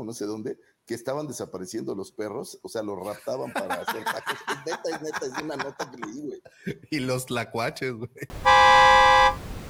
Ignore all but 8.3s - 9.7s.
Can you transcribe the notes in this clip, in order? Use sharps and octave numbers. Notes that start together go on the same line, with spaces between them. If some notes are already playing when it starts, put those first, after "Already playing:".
C5 G#5 B5 D6